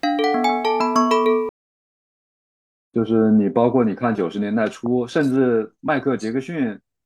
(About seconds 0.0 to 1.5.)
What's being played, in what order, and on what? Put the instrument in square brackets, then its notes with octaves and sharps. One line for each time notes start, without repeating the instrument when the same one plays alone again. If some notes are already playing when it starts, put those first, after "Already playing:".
[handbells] D4 F5
A4
F#5
B3
B3 G#5
A4 A5
B3 B5
B3 C#6
A4 B5
A4